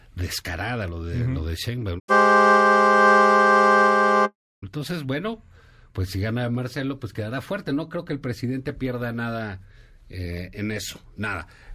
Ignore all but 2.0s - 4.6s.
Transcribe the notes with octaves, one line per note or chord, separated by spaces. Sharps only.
G#3 G4 C5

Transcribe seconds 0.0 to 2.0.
descarada lo de, lo de Sheinbaum.